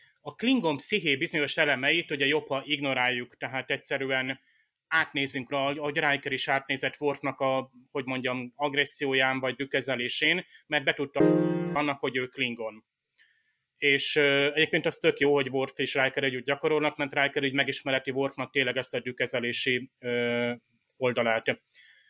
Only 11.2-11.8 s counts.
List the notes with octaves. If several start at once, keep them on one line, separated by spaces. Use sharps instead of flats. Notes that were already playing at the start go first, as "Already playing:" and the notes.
Already playing: D#3 F3 G#4 C5 D#5